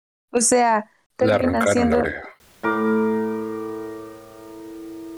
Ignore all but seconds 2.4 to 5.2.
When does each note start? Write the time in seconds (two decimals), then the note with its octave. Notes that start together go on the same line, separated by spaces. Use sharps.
2.63 A2 A#4 D6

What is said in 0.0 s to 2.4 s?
O sea, Le terminan arrancaron siendo, la oreja.